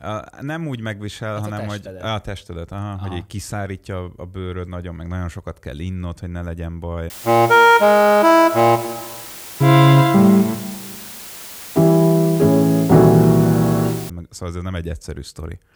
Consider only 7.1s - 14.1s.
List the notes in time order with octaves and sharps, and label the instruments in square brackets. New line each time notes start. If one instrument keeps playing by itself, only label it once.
[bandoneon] A#2
A#4
G#3
E4
A#2
[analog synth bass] C#3 [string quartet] E4 C5 F5
[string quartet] A2 [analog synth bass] G3
[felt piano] E3 G3 E4
A2 E3 C#4 G#4
C2 A#2 D#3 E3 F#4 A4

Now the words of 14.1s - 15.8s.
meg, szóval ez nem egy egyszerű sztori.